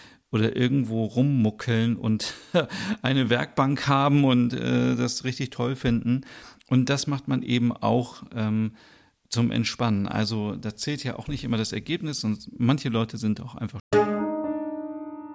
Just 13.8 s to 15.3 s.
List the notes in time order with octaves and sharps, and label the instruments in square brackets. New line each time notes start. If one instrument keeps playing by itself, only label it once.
[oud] G#3 [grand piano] D4
[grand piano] D#4
D4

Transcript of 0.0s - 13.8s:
oder irgendwo rummuckeln und eine Werkbank haben und äh, das richtig toll finden? Und das macht man eben auch ähm, zum Entspannen. Also da zählt ja auch nicht immer das Ergebnis und manche Leute sind auch einfach